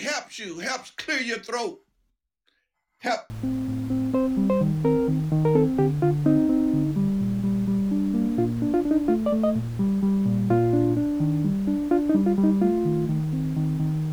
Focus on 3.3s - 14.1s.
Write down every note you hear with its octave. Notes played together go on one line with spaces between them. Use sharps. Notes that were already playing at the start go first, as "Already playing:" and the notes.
Already playing: A2
C4
A2
C4
C4 C5
G3
C5
D#3
C4 A#4
D#3
D#3
A#4
C4 A4
D3 G4
D3 F4
C4 D#4
C4
D3
G3
A#2
G3
G3
D4
A#3
A#2 F4
D4
F4
D4
D#4
A3 F4
D5
A3
D#5
A#2
G3
G3
A#2
A#2 F4
D4
D4
D#3
G3
D4
D4 F4
D#4
G3
F4
G3
D#4
A3 F4
D#3
D#3
C4
D#3
D#3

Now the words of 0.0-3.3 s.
helps you, helps clear your throat, help